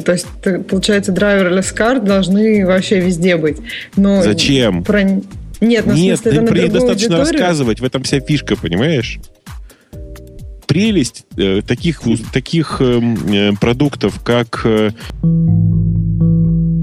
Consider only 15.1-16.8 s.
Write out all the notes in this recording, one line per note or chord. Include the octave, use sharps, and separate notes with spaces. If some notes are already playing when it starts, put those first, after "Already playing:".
Already playing: G#1
E3
G#2
G#1
G#1
E3
A1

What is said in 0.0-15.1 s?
То есть, получается, драйверлess car должны вообще везде быть. Но Зачем? Про... Нет, ну, Нет, смысле, это про них достаточно аудиторию? рассказывать, в этом вся фишка, понимаешь? Прелесть э, таких, таких эм, э, продуктов, как э,